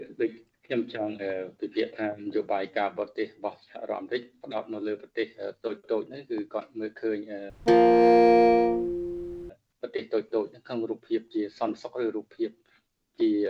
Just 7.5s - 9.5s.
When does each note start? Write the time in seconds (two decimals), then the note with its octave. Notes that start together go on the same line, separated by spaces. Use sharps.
7.68 F3 A#3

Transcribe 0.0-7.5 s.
ដូចខ្ញុំចង់ពិភាក្សាថានយោបាយការបរទេសរបស់សហរដ្ឋអាមេរិកផ្ដោតនៅលើប្រទេសតូចតូចហ្នឹងគឺគាត់មើលឃើញ